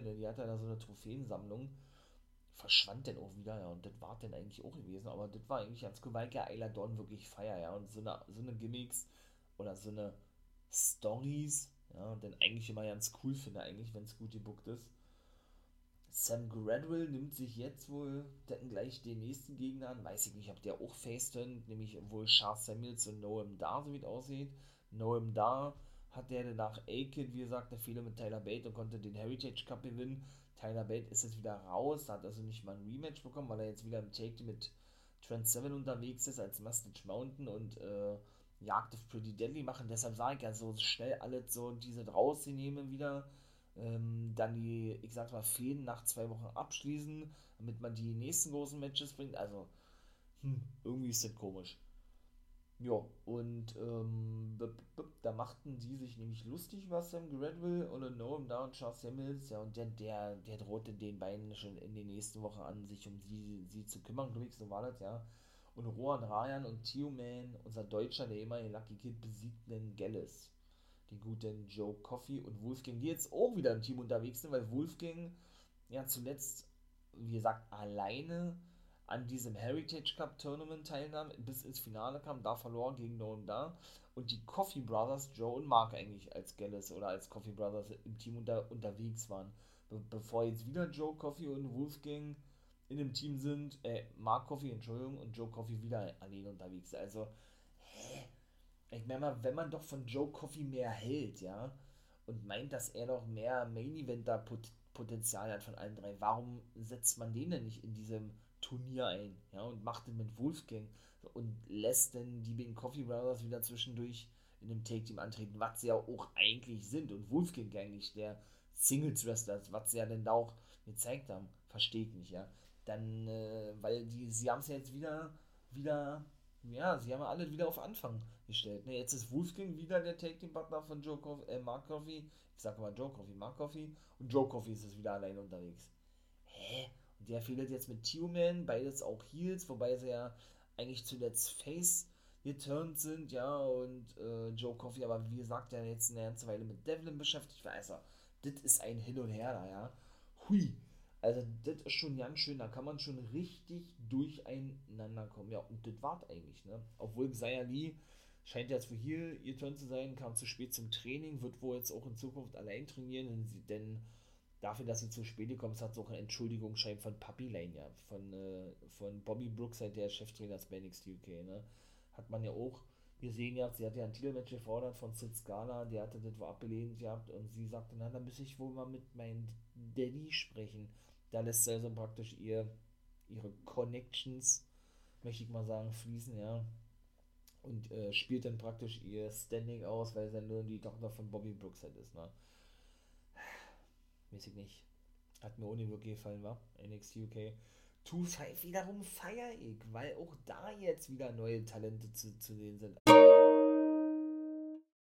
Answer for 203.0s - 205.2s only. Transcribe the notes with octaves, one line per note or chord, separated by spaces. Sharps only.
D#4 A#4 C#5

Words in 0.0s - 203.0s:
Denn die hat ja da so eine Trophäensammlung. Verschwand denn auch wieder, ja. Und das war dann eigentlich auch gewesen. Aber das war eigentlich ganz cool, weil ja Ayla Dawn wirklich feier, ja. Und so eine, so eine Gimmicks oder so eine Stories, ja. Und dann eigentlich immer ganz cool finde, eigentlich, wenn es gut gebuckt ist. Sam Gradwell nimmt sich jetzt wohl dann gleich den nächsten Gegner an. Weiß ich nicht, ob der auch faceturnt, nämlich wohl Charles Samuels und Noam Dar, so wie es aussieht. Noam Dar hat der nach A-Kid, wie gesagt, eine Fehler mit Tyler Bate und konnte den Heritage Cup gewinnen. Tyler Bate ist jetzt wieder raus, hat also nicht mal ein Rematch bekommen, weil er jetzt wieder im Take mit Trent 7 unterwegs ist als Mustache Mountain und äh, Jagd of Pretty Deadly machen. Deshalb sage ich ja so schnell alles so diese rauszunehmen wieder ähm, dann die, ich sag mal, Fäden nach zwei Wochen abschließen, damit man die nächsten großen Matches bringt. Also, hm, irgendwie ist das komisch. Ja, und ähm, da machten die sich nämlich lustig über Sam Gradwell und Noam da und Charles Samuels, ja, und der, der, der drohte den beiden schon in den nächsten Wochen an, sich um sie, sie zu kümmern, glaube ich, so war das, ja. Und Rohan Rayan und Tio Man, unser Deutscher, der den Lucky Kid besiegten Gallus den guten Joe Coffey und Wolfgang, die jetzt auch wieder im Team unterwegs sind, weil Wolfgang ja zuletzt, wie gesagt, alleine an diesem Heritage Cup Tournament teilnahm, bis ins Finale kam, da verlor gegen Noam da und die Coffee Brothers, Joe und Mark eigentlich als Gallus oder als Coffee Brothers im Team unter, unterwegs waren. Be bevor jetzt wieder Joe Coffey und Wolfgang in dem Team sind, äh, Mark Coffey, Entschuldigung, und Joe Coffey wieder alleine unterwegs. Also, hä? ich meine mal, wenn man doch von Joe Coffey mehr hält, ja, und meint, dass er doch mehr Main Eventer Potenzial hat von allen drei, warum setzt man den denn nicht in diesem Turnier ein, ja, und macht den mit Wolfgang und lässt denn die beiden Coffee Brothers wieder zwischendurch in dem Take Team antreten, was sie ja auch eigentlich sind und Wolfgang eigentlich der Singles Wrestler ist, was sie ja denn da auch gezeigt haben, versteht nicht, ja. Dann, äh, weil die, sie haben es ja jetzt wieder, wieder ja, sie haben alle wieder auf Anfang gestellt. Ne, jetzt ist Wolfgang wieder der Take Team Partner von Joe Coffey, äh, Mark Coffey. Ich sage mal Joe Coffey, Mark Coffey. Und Joe Coffey ist es wieder alleine unterwegs. Hä? Und der fehlt jetzt mit Tio-Man, beides auch Heels, wobei sie ja eigentlich zuletzt Face geturnt sind, ja, und äh, Joe Coffey, aber wie gesagt, der jetzt eine ganze Weile mit Devlin beschäftigt war. Also, das ist ein Hin und Her da, ja. Hui. Also, das ist schon ganz schön, da kann man schon richtig durcheinander kommen. Ja, und das war eigentlich, ne? Obwohl Lee scheint jetzt für hier ihr Turn zu sein, kam zu spät zum Training, wird wohl jetzt auch in Zukunft allein trainieren, denn dafür, dass sie zu spät gekommen ist, hat sie auch eine Entschuldigungsschein von Puppy Lane, ja, von, äh, von Bobby Brooks, halt der Cheftrainer des NXT UK, ne? Hat man ja auch wir sehen jetzt, sie hat ja ein Titelmatch gefordert von Sid Scala, der hatte das wohl abgelehnt gehabt und sie sagte, na, dann muss ich wohl mal mit meinem Daddy sprechen. Da lässt sie also praktisch ihr, ihre Connections, möchte ich mal sagen, fließen, ja. Und äh, spielt dann praktisch ihr Standing aus, weil sie ja nur die Tochter von Bobby Brooks halt ist, ne. Ich nicht. Hat mir ohne wirklich gefallen, war NXT UK. 2-5 wiederum feiere ich, weil auch da jetzt wieder neue Talente zu, zu sehen sind.